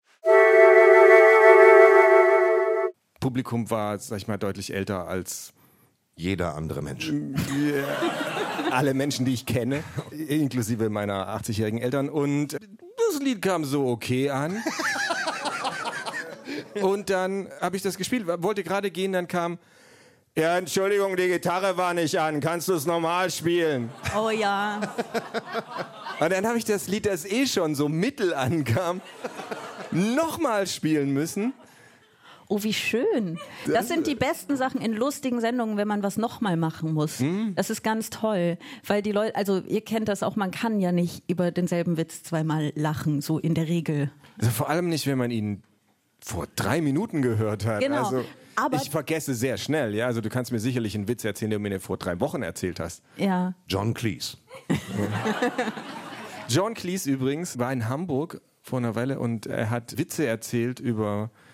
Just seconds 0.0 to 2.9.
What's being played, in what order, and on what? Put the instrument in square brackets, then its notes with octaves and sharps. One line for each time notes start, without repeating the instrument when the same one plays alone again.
[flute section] F#4 G4 A4 E5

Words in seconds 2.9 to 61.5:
Publikum war, sag ich mal, deutlich älter als jeder andere Mensch. Alle Menschen, die ich kenne, inklusive meiner 80-jährigen Eltern. Und das Lied kam so okay an. Und dann habe ich das gespielt, wollte gerade gehen, dann kam ja, Entschuldigung, die Gitarre war nicht an. Kannst du es normal spielen? Oh ja. Und dann habe ich das Lied, das eh schon so mittel ankam, nochmal spielen müssen. Oh, wie schön. Das sind die besten Sachen in lustigen Sendungen, wenn man was nochmal machen muss. Mhm. Das ist ganz toll, weil die Leute, also ihr kennt das auch, man kann ja nicht über denselben Witz zweimal lachen, so in der Regel. Also vor allem nicht, wenn man ihn vor drei Minuten gehört hat. Genau. Also aber ich vergesse sehr schnell, ja. Also du kannst mir sicherlich einen Witz erzählen, den du mir vor drei Wochen erzählt hast. Ja. John Cleese. John Cleese übrigens war in Hamburg vor einer Weile und er hat Witze erzählt über